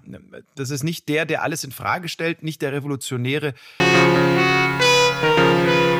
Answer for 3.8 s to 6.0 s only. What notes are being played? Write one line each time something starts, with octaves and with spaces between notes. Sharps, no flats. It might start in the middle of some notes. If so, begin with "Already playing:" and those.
Already playing: C#3 F3 F#4
C#3 F3
C#3
F#4
B4
D#3 A#4
C#3 F3
B4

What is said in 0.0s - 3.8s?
Das ist nicht der, der alles in Frage stellt, nicht der Revolutionäre,